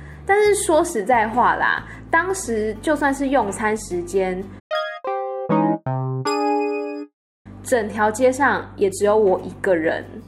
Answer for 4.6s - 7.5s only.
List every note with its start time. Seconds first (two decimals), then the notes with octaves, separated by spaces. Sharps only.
4.71 D#5 F5 G#6
5.04 G4 C5
5.49 E3 G#3 C#4 D#4
5.86 C3
6.25 D4 G#4 D#7